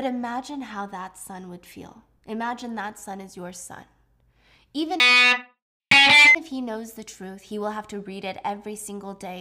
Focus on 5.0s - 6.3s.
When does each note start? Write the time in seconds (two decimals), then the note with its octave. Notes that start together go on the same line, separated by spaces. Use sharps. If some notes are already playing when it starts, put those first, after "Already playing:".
Already playing: B3
5.92 C#4
6.10 D4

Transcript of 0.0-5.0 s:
imagine how that son would feel. Imagine that son is your son. Even